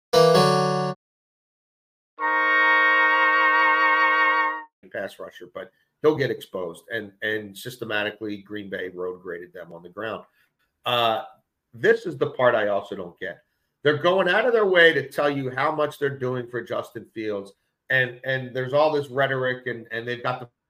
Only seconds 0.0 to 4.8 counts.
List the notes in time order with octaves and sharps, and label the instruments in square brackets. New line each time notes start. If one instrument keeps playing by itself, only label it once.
[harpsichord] E3 A#3
D3 F#3
[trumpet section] D#4 A#4 C5 A#5 C#6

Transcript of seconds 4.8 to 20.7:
pass rusher, but he'll get exposed. And and systematically, Green Bay road graded them on the ground. Uh, this is the part I also don't get. They're going out of their way to tell you how much they're doing for Justin Fields, and and there's all this rhetoric, and and they've got the